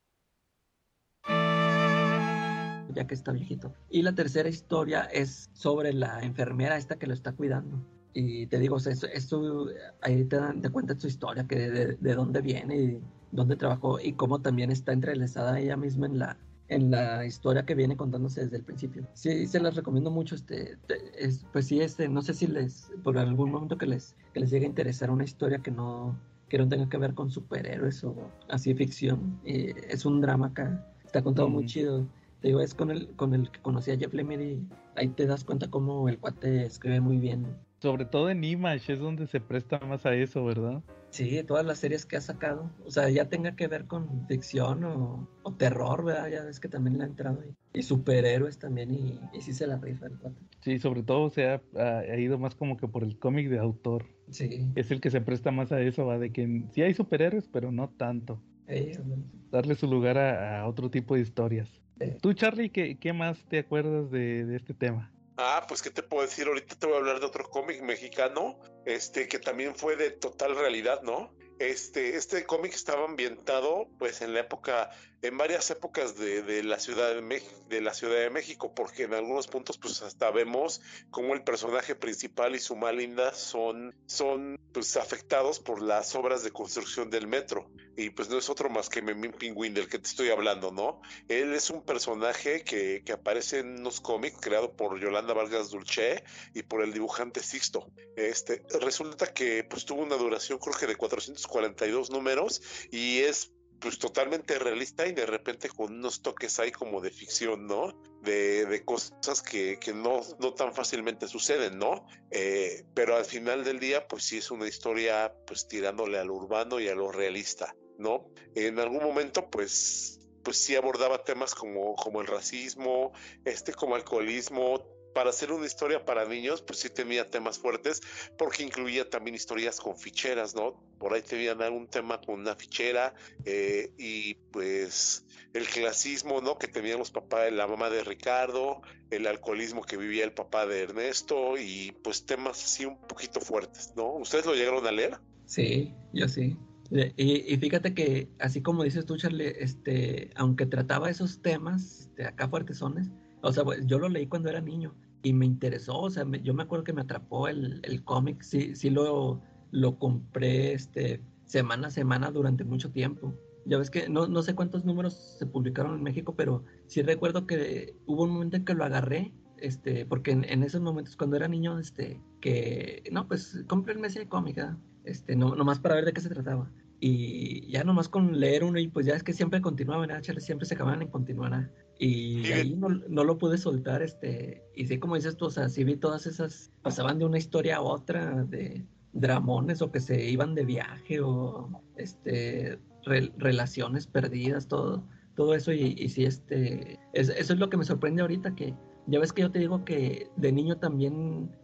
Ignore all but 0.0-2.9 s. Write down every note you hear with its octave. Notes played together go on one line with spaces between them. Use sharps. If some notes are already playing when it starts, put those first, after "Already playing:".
E3 A3 D5
G#5